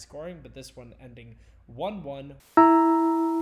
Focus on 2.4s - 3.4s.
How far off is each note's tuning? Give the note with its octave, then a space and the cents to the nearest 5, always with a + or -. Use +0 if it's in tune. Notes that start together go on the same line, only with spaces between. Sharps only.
E4 +0 A#5 +0 E6 +0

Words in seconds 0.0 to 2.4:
scoring, but this one ending 1 1